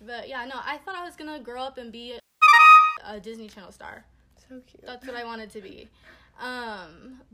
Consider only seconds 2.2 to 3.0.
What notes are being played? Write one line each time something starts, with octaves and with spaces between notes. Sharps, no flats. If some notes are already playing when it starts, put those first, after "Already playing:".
D#6
D6
A#5
D#6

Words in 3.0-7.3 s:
a Disney Channel star. So cute. That's what I wanted to be. Um,